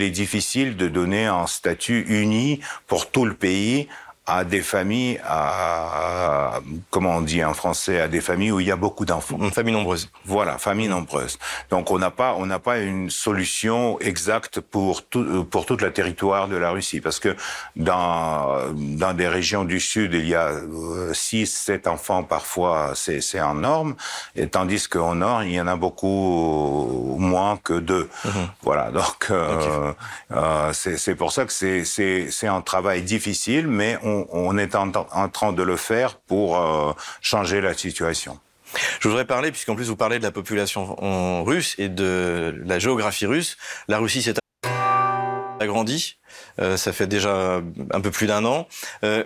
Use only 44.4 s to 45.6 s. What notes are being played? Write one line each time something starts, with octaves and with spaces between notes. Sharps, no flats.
B2 D4 F#4 G4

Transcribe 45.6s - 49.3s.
agrandie. Euh, ça fait déjà un peu plus d'un an. Euh,